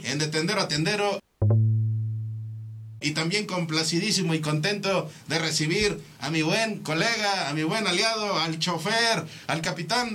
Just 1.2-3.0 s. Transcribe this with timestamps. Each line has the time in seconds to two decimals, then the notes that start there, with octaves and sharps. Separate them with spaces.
1.42 G#2
1.50 A2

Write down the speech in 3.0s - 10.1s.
y también complacidísimo y contento de recibir a mi buen colega, a mi buen aliado, al chofer, al capitán